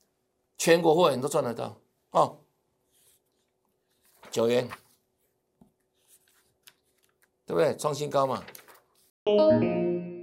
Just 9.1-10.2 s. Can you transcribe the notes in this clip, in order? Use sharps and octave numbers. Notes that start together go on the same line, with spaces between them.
G#3
D#4
A#2
F3